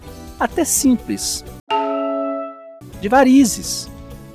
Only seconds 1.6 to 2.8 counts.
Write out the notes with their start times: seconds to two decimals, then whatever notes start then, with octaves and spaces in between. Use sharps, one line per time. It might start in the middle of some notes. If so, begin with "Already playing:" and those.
1.71 C#4 G#4 E5 A5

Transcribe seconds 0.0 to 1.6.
até simples,